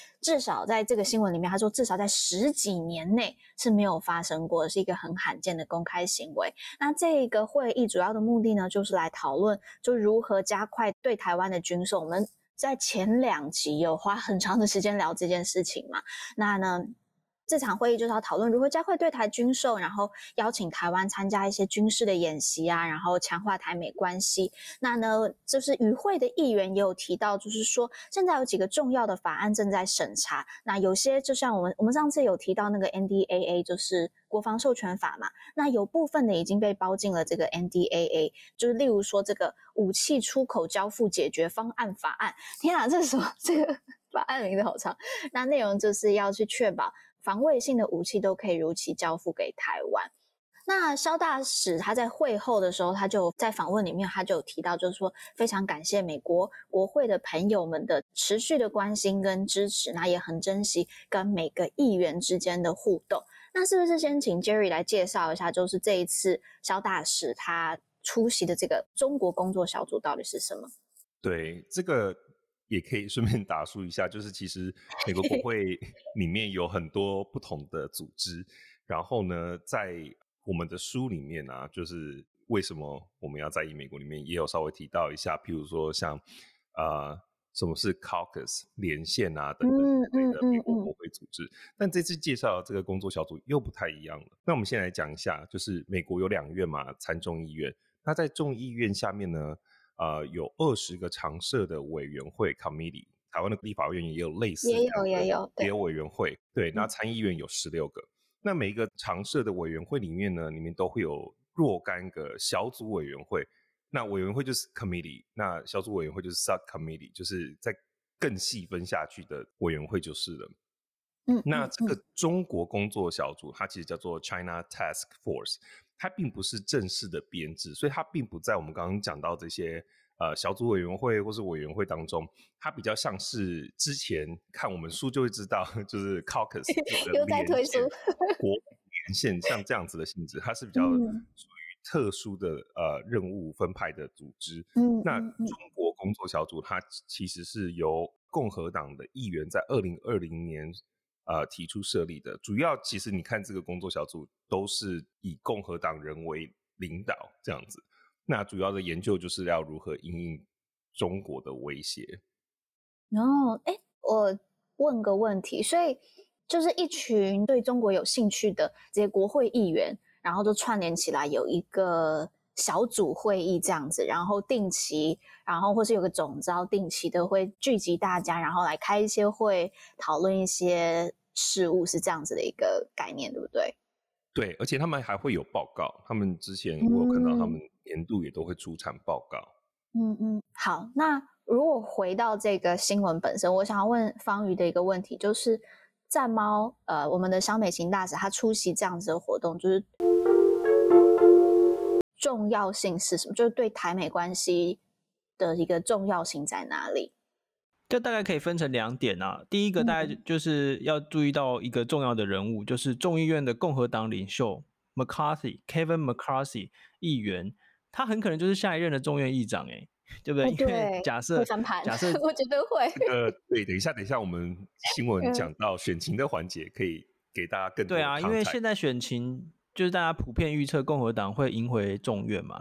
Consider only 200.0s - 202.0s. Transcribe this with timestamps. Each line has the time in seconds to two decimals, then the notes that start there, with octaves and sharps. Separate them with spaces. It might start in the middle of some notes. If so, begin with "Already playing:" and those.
Already playing: F4 A4
200.25 G4 A#4
200.64 A4 C#5
200.90 F4 A4
201.18 F4 A4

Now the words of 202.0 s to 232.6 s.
重要性是什么？就是对台美关系的一个重要性在哪里？这大概可以分成两点啊。第一个，大概就是要注意到一个重要的人物，嗯、就是众议院的共和党领袖 McCarthy Kevin McCarthy 议员。他很可能就是下一任的众院议长，哎，对不对？对，因为假设假设， 我觉得会。呃，对，等一下，等一下，我们新闻讲到选情的环节，可以给大家更多。对啊，因为现在选情就是大家普遍预测共和党会赢回众院嘛。